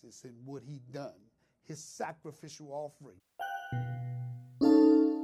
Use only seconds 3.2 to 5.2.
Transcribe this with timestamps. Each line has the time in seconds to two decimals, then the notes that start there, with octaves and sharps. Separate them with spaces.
3.39 F5 G5 F#6
3.72 B2
4.61 C#4 D#4 A4 F5 A5